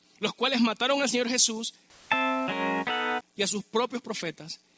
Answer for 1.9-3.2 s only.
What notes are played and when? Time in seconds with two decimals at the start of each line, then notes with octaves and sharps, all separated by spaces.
2.12 C4 E5 A5
2.48 F#3 G#3 C#4 A#4
2.87 B3 D#4 A4 F#5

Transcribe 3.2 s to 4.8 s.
y a sus propios profetas,